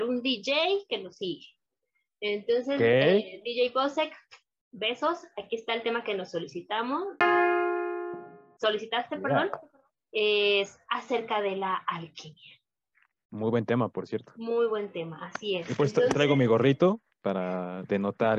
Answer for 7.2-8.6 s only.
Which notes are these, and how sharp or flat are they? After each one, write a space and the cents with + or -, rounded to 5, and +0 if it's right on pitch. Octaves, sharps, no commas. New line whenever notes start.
F4 +10 G#4 +0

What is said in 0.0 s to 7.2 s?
Un DJ que nos sigue. Entonces, DJ Bosek, besos. Aquí está el tema que nos solicitamos,